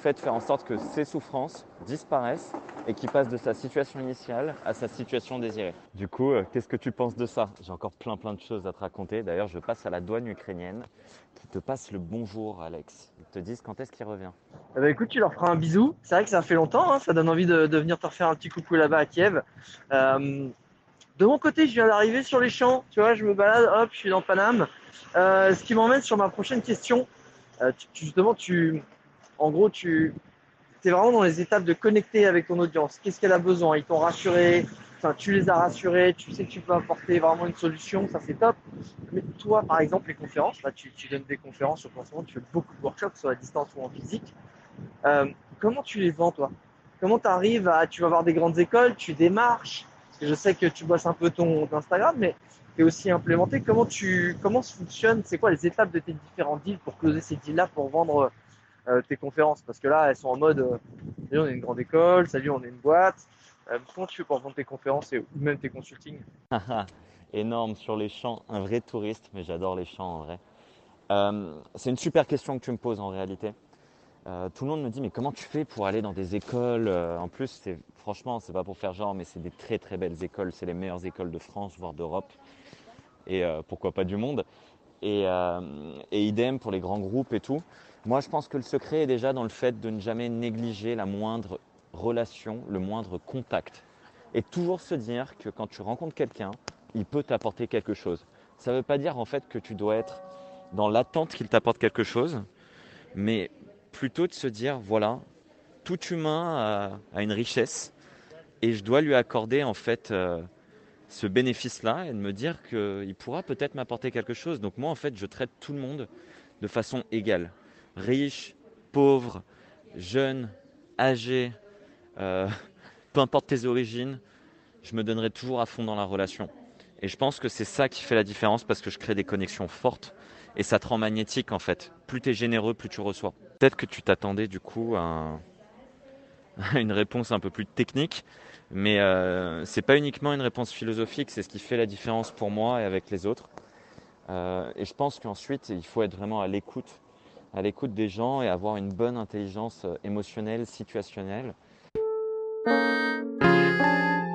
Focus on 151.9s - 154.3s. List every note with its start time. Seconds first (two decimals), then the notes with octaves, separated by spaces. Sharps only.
151.95 A4
152.66 A#3 C#4 D#4
153.41 C#3 F3 F4 G4 G#4
153.80 C#4 D4 G#5 A5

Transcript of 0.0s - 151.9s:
fait faire en sorte que ces souffrances disparaissent et qu'il passe de sa situation initiale à sa situation désirée. Du coup, euh, qu'est-ce que tu penses de ça? J'ai encore plein plein de choses à te raconter. D'ailleurs, je passe à la douane ukrainienne qui te passe le bonjour, Alex. Ils te disent quand est-ce qu'il revient. Eh ben, écoute, tu leur feras un bisou. C'est vrai que ça fait longtemps, hein. ça donne envie de, venir te refaire un petit coucou là-bas à Kiev. Euh, de mon côté, je viens d'arriver sur les champs. Tu vois, je me balade, hop, je suis dans Paname. Euh, ce qui m'emmène sur ma prochaine question. justement, tu, en gros, tu es vraiment dans les étapes de connecter avec ton audience. Qu'est-ce qu'elle a besoin? Ils t'ont rassuré, enfin, tu les as rassurés, tu sais que tu peux apporter vraiment une solution, ça c'est top. Mais toi, par exemple, les conférences, là, tu, donnes des conférences sur ton tu fais beaucoup de workshops, soit à distance ou en physique. Euh, comment tu les vends, toi? Comment tu arrives à, tu vas voir des grandes écoles, tu démarches, je sais que tu bosses un peu ton, Instagram, mais tu es aussi implémenté. Comment tu, comment ça fonctionne C'est quoi les étapes de tes différents deals pour closer ces deals-là, pour vendre tes conférences Parce que là, elles sont en mode, euh, on est une grande école, salut, on est une boîte. Euh, comment tu fais pour vendre tes conférences et même tes consultings Énorme sur les champs, un vrai touriste, mais j'adore les champs en vrai. Euh, c'est une super question que tu me poses en réalité. Euh, tout le monde me dit mais comment tu fais pour aller dans des écoles En plus, c'est franchement, c'est pas pour faire genre, mais c'est des très très belles écoles. C'est les meilleures écoles de France, voire d'Europe, et pourquoi pas du monde. Et idem pour les grands groupes et tout. Moi, je pense que le secret est déjà dans le fait de ne jamais négliger la moindre relation, le moindre contact. Et toujours se dire que quand tu rencontres quelqu'un, il peut t'apporter quelque chose. Ça ne veut pas dire en fait que tu dois être dans l'attente qu'il t'apporte quelque chose, mais plutôt de se dire voilà, tout humain a, une richesse et je dois lui accorder en fait euh, ce bénéfice-là et de me dire qu'il pourra peut-être m'apporter quelque chose. Donc moi en fait je traite tout le monde de façon égale, riche, pauvre, jeune, âgé, euh, peu importe tes origines, je me donnerai toujours à fond dans la relation. Et je pense que c'est ça qui fait la différence parce que je crée des connexions fortes et ça te rend magnétique en fait. Plus tu es généreux, plus tu reçois. Peut-être que tu t'attendais du coup à, une réponse un peu plus technique, mais euh, c'est pas uniquement une réponse philosophique, c'est ce qui fait la différence pour moi et avec les autres. Euh, et je pense qu'ensuite il faut être vraiment à l'écoute, à l'écoute des gens et avoir une bonne intelligence euh, émotionnelle, situationnelle,